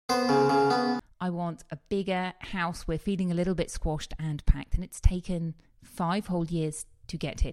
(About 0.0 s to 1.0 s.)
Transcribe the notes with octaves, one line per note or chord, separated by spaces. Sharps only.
B3 C5
C#3
C#3
B3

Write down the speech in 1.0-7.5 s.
I want a bigger house. We're feeling a little bit squashed and packed. And it's taken five whole years to get here.